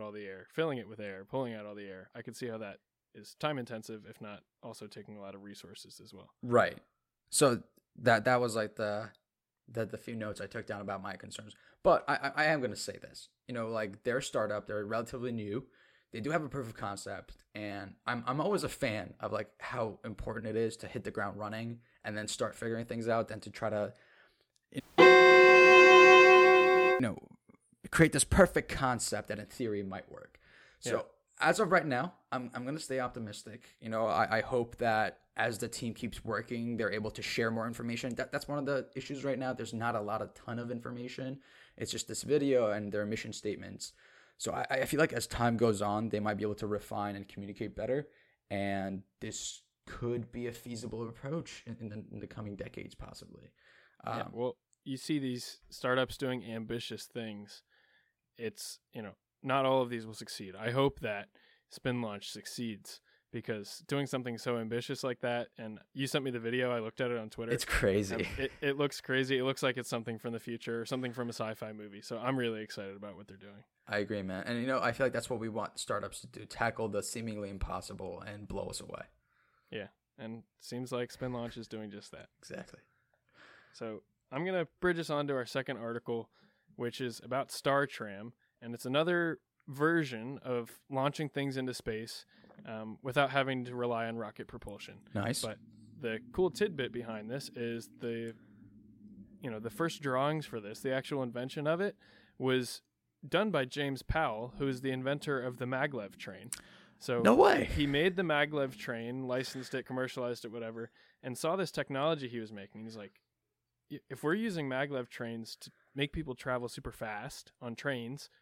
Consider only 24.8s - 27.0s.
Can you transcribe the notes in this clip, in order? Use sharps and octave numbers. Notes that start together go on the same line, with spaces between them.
F#4 C5